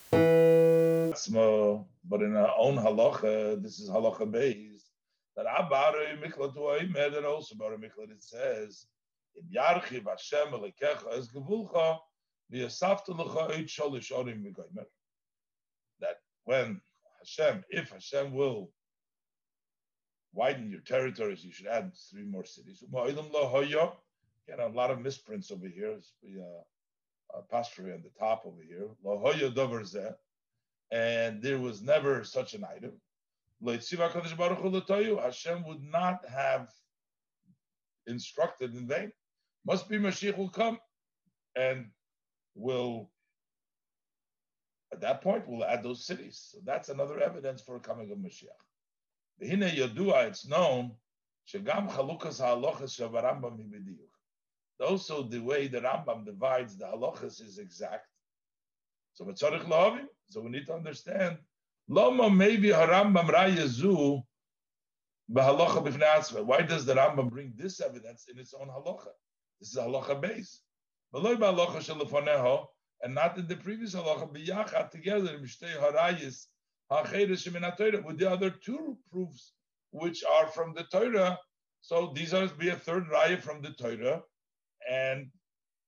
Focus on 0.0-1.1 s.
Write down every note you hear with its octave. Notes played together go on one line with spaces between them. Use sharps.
E3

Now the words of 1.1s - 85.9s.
atzmo, but in our own halacha, this is halacha based that Abare Miklat Oimer, that also Bare Miklat it says, in Yarchiv Hashem Elekecha Es Gevulcha, That when Hashem, if Hashem will widen your territories, you should add three more cities. Again, a lot of misprints over here. It's the uh, apostrophe on the top over here. And there was never such an item. Hashem would not have instructed in vain. Must be Mashiach will come and will, at that point, we'll add those cities. So that's another evidence for coming of Mashiach. The Hine Yodua, it's known. Also, the way the Rambam divides the halachas is exact. So, so we need to understand maybe Why does the Rambam bring this evidence in its own halacha? This is halacha base. And not in the previous halacha b'yachat together harayis with the other two proofs which are from the Torah. So these are be a third raya from the Torah, and